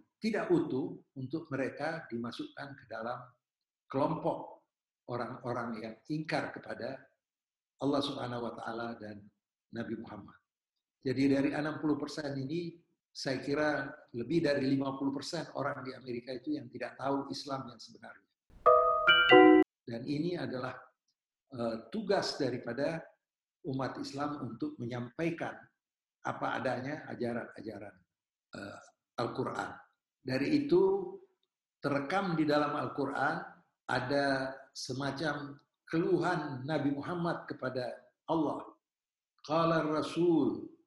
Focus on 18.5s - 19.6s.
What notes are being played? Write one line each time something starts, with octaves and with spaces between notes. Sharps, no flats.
B4 D#5 E5 D6 D#6
F6 G6 D7 F#7
D#4 F#4 B4 F#5 B6 F7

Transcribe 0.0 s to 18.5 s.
tidak utuh untuk mereka dimasukkan ke dalam kelompok orang-orang yang ingkar kepada Allah Subhanahu wa taala dan Nabi Muhammad. Jadi dari 60% ini saya kira lebih dari 50% orang di Amerika itu yang tidak tahu Islam yang sebenarnya.